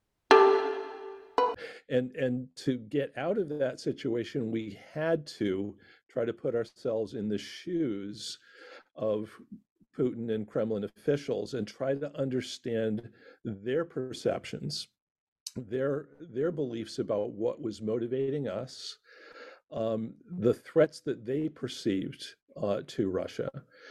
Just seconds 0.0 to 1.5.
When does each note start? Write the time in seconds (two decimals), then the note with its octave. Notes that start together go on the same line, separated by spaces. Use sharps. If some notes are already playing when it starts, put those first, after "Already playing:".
0.31 G4 A4
1.38 B4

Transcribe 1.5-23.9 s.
and and to get out of that situation, we had to try to put ourselves in the shoes of Putin and Kremlin officials and try to understand their perceptions, their their beliefs about what was motivating us, um, the threats that they perceived uh, to Russia,